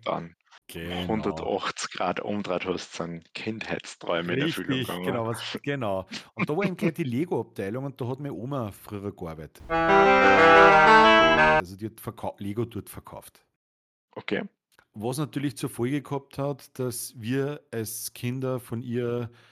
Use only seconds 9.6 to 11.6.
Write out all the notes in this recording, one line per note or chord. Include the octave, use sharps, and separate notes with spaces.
E3
G3
C4
G2
E3
G3
D#3
A3
E4
D#2
D#3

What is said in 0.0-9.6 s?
Dann genau. 180 Grad umdreht hast, sind Kindheitsträume Richtig, in Erfüllung gegangen. Genau, was, genau. Und da war eben gleich die Lego-Abteilung und da hat meine Oma früher gearbeitet.